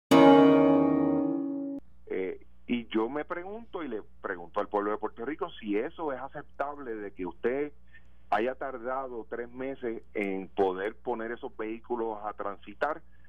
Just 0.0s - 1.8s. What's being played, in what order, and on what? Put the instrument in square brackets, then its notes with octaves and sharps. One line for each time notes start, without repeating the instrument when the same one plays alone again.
[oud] E2 D#3 [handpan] C#4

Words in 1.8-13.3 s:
Eh, y yo me pregunto y le pregunto al pueblo de Puerto Rico si eso es aceptable de que usted haya tardado tres meses en poder poner esos vehículos a transitar